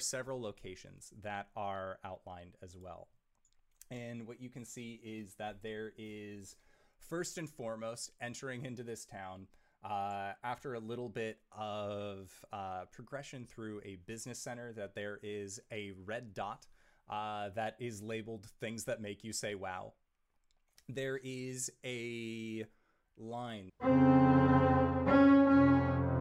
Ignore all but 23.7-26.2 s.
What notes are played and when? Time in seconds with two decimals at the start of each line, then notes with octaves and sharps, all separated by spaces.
23.83 F2 C#3 C4
25.07 C#4
25.49 F2 C3 C#4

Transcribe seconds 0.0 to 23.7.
several locations that are outlined as well. And what you can see is that there is first and foremost entering into this town uh, after a little bit of uh, progression through a business center that there is a red dot uh, that is labeled things that make you say wow. There is a line